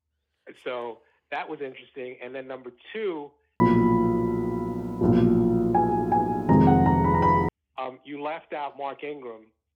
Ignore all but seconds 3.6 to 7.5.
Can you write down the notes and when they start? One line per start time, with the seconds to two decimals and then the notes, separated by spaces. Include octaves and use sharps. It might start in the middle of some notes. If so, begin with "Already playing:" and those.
Already playing: B1 A#2 F3 B5
5.01 B1 A#2 F3
5.75 G#5
6.12 G#5
6.48 F1 F2 D#3 G#3 A#5
6.67 F#5
6.86 A#5
7.04 B5
7.14 A#5
7.22 B5